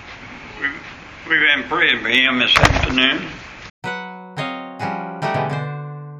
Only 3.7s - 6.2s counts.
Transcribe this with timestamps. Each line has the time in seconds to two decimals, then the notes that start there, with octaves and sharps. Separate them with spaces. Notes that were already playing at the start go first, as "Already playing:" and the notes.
3.84 F#3 B4 F#5
4.37 F#3 C4 C#5 D#5 F5
4.79 F3 G3 C#4 F#4 G#4
5.22 G3 A3 D#4 F#4 G4
5.34 B2 D3 E3 G#3
5.50 D3 D4 C5